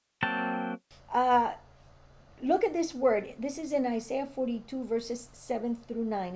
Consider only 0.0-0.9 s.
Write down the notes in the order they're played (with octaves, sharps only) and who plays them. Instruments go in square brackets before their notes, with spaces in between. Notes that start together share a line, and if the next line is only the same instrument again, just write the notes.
[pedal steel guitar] F#3 A#3 C4 G5 A5